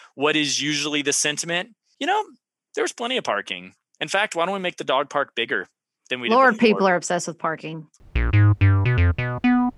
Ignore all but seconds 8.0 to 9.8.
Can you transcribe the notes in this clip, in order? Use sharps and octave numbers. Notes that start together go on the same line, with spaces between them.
A#1
G#2
G2
B2
F2
B2
B3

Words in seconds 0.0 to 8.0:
what is usually the sentiment? You know there's plenty of parking in fact, why don't we make the dog park bigger than we did Lord, people are obsessed with parking.